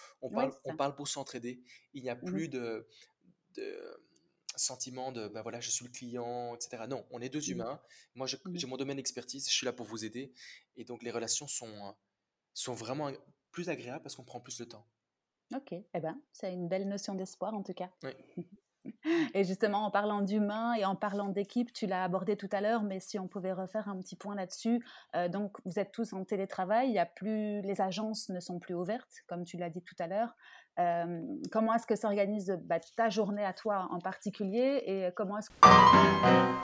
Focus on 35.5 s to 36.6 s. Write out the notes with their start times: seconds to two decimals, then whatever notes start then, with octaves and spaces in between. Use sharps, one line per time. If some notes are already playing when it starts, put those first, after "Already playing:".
35.63 E2 B2 F#3 D6
35.71 C6
35.79 B5
35.86 C6
35.93 F#2 E3 G3
36.23 B2 F#3 C4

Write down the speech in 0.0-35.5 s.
On, parle, on parle pour s'entraider. Il n'y a mmh plus de, de sentiment de ben voilà, je suis le client, etc. Non, on est deux mmh humains. Moi, mmh j'ai mon domaine d'expertise, je suis là pour vous aider. Et donc, les relations sont, sont vraiment plus agréables parce qu'on prend plus de temps. Ok, eh ben, c'est une belle notion d'espoir en tout cas. Oui. Et justement, en parlant d'humain et en parlant d'équipe, tu l'as abordé tout à l'heure, mais si on pouvait refaire un petit point là-dessus, euh, donc vous êtes tous en télétravail, il y a plus, les agences ne sont plus ouvertes, comme tu l'as dit tout à l'heure. Euh, comment est-ce que s'organise bah, ta journée à toi en particulier et comment est-ce